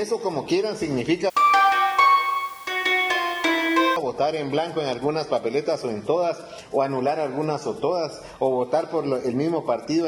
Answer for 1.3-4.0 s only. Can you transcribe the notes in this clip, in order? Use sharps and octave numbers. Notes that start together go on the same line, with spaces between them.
D6
G5
F#4
C#6
F#4
F#4
F4
E4
C5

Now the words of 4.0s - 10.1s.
votar en blanco en algunas papeletas o en todas, o anular algunas o todas, o votar por el mismo partido